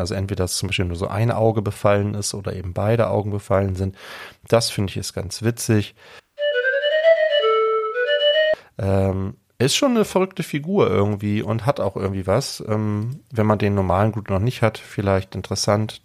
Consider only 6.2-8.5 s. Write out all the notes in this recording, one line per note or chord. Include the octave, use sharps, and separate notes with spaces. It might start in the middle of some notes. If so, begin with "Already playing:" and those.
D5
B4
C5
C#5
D5
D#5
E5
D#5
D5
A4
B4
D5
D5
D#5